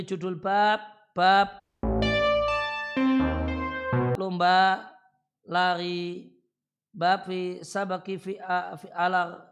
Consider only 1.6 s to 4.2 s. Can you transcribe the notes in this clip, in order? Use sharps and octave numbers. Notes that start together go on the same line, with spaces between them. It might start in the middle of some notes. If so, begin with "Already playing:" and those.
A1
D5
A5
C4
D#2
C5
B2